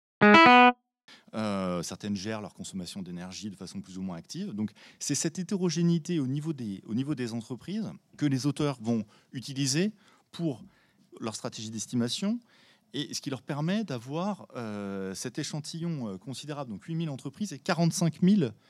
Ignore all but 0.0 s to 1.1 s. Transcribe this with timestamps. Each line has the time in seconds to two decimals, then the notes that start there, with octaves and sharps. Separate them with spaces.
0.22 G#3
0.34 E4
0.46 B3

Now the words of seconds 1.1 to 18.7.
certaines gèrent leur consommation d'énergie de façon plus ou moins active. Donc, c'est cette hétérogénéité au niveau des entreprises que les auteurs vont utiliser pour leur stratégie d'estimation et ce qui leur permet d'avoir euh, cet échantillon euh, considérable, donc 8000 entreprises et 45 000,